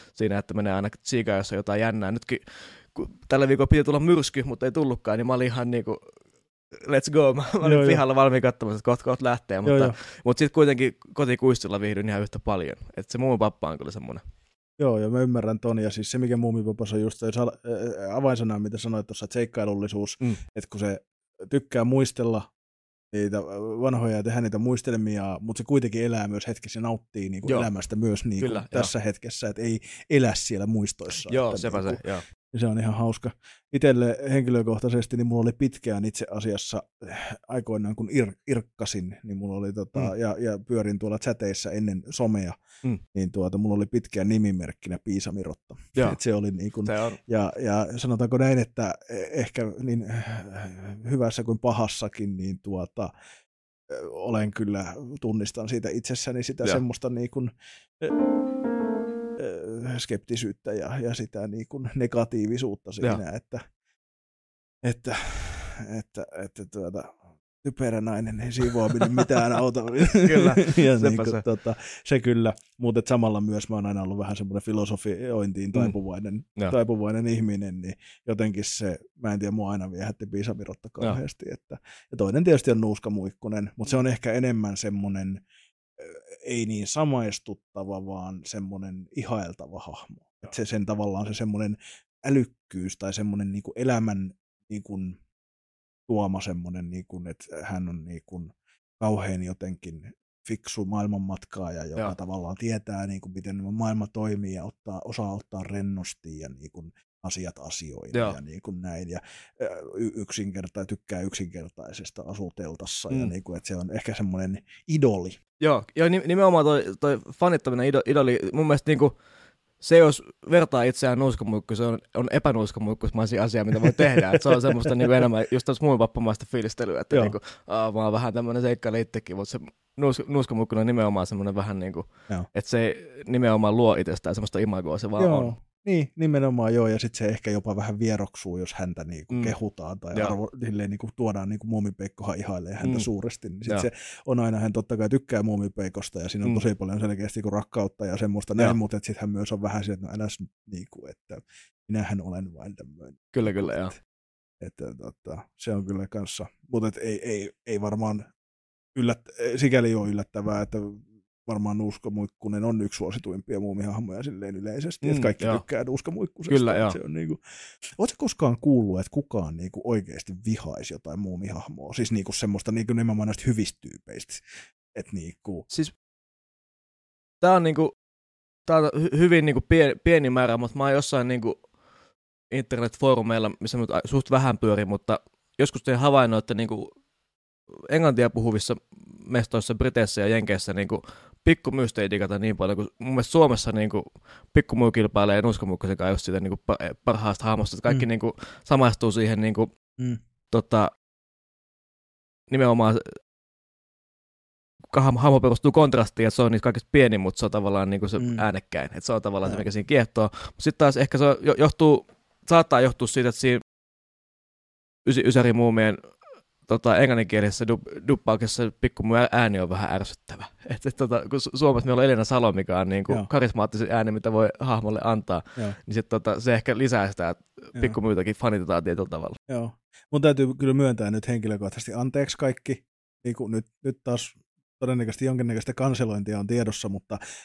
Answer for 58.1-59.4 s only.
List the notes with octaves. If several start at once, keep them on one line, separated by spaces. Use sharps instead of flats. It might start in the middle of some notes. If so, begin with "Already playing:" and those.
Already playing: A3 A#3 D4
C4
A#3
A3
A#3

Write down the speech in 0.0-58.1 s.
siinä, että menee aina tsiika, jos on jotain jännää. Nytkin kun tällä viikolla piti tulla myrsky, mutta ei tullutkaan, niin mä olin ihan niinku, let's go, mä olin joo, pihalla valmiin katsomassa, että kohta kohta lähtee, mutta, mutta sitten kuitenkin kotikuistilla viihdyin ihan yhtä paljon. Että se muu pappa on kyllä semmoinen. Joo, ja mä ymmärrän ton, ja siis se, mikä muumipapassa on just se avainsana, mitä sanoit tuossa, että seikkailullisuus, mm. että kun se tykkää muistella niitä vanhoja ja tehdä niitä muistelmia, mutta se kuitenkin elää myös hetkessä ja nauttii niin kuin elämästä myös niin kuin Kyllä, tässä jo. hetkessä, että ei elä siellä muistoissa. Joo, että sepä niin kuin, se, joo. Se on ihan hauska. Itelle henkilökohtaisesti, niin mulla oli pitkään itse asiassa eh, aikoinaan, kun ir, irkkasin, niin mulla oli tota, mm. ja, ja, pyörin tuolla chateissa ennen somea, mm. niin tuota, mulla oli pitkään nimimerkkinä Piisa Mirotta. Et se oli niin kuin, se on. Ja, ja sanotaanko näin, että eh, ehkä niin eh, hyvässä kuin pahassakin, niin tuota, olen kyllä, tunnistan siitä itsessäni sitä ja. semmoista niin kuin,